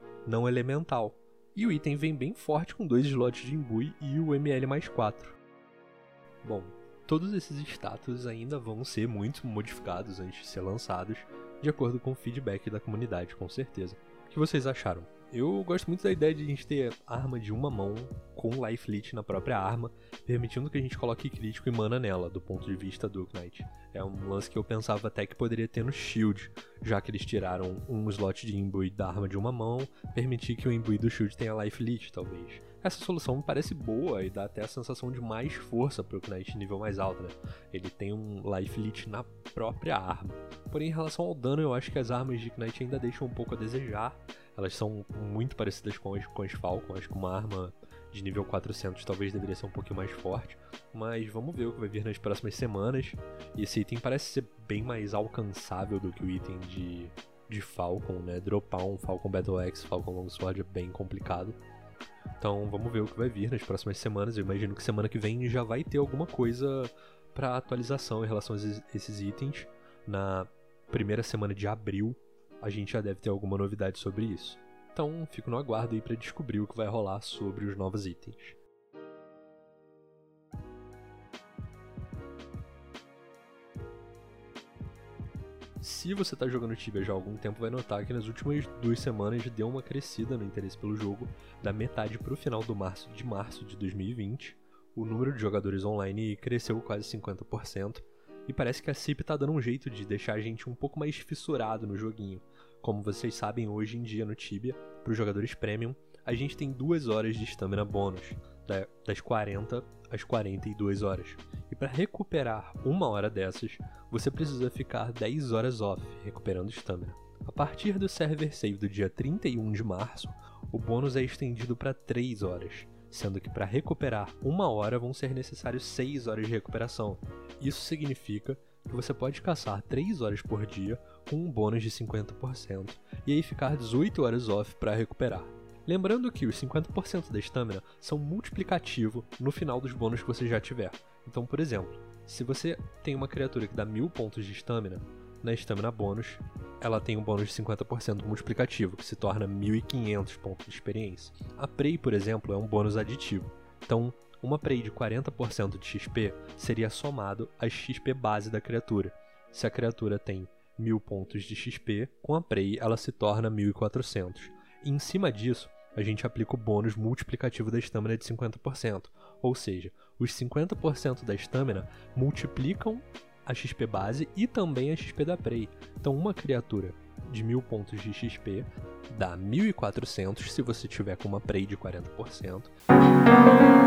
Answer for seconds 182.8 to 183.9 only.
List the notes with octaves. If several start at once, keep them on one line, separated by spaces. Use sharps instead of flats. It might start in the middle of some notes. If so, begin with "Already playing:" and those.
D2 C#3 F#3 B3
A#3
B3
C4
C#4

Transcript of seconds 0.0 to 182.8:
não elemental. E o item vem bem forte com 2 slots de imbui e o ML mais 4. Bom, todos esses status ainda vão ser muito modificados antes de ser lançados, de acordo com o feedback da comunidade, com certeza. O que vocês acharam? Eu gosto muito da ideia de a gente ter arma de uma mão com life lit na própria arma, permitindo que a gente coloque crítico e mana nela, do ponto de vista do Knight. É um lance que eu pensava até que poderia ter no Shield, já que eles tiraram um slot de imbui da arma de uma mão, permitir que o imbui do Shield tenha life lit, talvez. Essa solução me parece boa e dá até a sensação de mais força para o Knight nível mais alto, né? Ele tem um life lit na própria arma. Porém, em relação ao dano, eu acho que as armas de Knight ainda deixam um pouco a desejar. Elas são muito parecidas com as, com as Falcon. Acho que uma arma de nível 400 talvez deveria ser um pouquinho mais forte. Mas vamos ver o que vai vir nas próximas semanas. Esse item parece ser bem mais alcançável do que o item de, de Falcon, né? Dropar um Falcon Battle Axe, Falcon Longsword é bem complicado. Então vamos ver o que vai vir nas próximas semanas. Eu imagino que semana que vem já vai ter alguma coisa para atualização em relação a esses itens. Na primeira semana de abril, a gente já deve ter alguma novidade sobre isso. Então fico no aguardo aí para descobrir o que vai rolar sobre os novos itens. Se você está jogando Tibia já há algum tempo, vai notar que nas últimas duas semanas deu uma crescida no interesse pelo jogo, da metade para o final do março, de março de 2020. O número de jogadores online cresceu quase 50%, e parece que a CIP está dando um jeito de deixar a gente um pouco mais fissurado no joguinho. Como vocês sabem, hoje em dia no Tibia, para os jogadores Premium, a gente tem duas horas de stamina bônus, das 40 às 42 horas. E para recuperar uma hora dessas, você precisa ficar 10 horas off, recuperando stamina. A partir do server save do dia 31 de março, o bônus é estendido para 3 horas, sendo que para recuperar uma hora vão ser necessários 6 horas de recuperação. Isso significa que você pode caçar 3 horas por dia com um bônus de 50% e aí ficar 18 horas off para recuperar. Lembrando que os 50% da estamina são multiplicativo no final dos bônus que você já tiver. Então, por exemplo, se você tem uma criatura que dá 1000 pontos de estamina, na estamina bônus, ela tem um bônus de 50% multiplicativo, que se torna 1.500 pontos de experiência. A Prey, por exemplo, é um bônus aditivo. Então, uma Prey de 40% de XP seria somado à XP base da criatura. Se a criatura tem 1000 pontos de XP, com a Prey ela se torna 1400. E em cima disso, a gente aplica o bônus multiplicativo da estamina de 50%. Ou seja, os 50% da estamina multiplicam a XP base e também a XP da Prey. Então, uma criatura de 1000 pontos de XP dá 1400 se você tiver com uma Prey de 40%